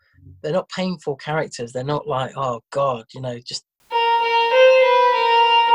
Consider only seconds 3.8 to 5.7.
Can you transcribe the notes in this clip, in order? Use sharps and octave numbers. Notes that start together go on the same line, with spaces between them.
A#4
A#4
C5
B4
A#4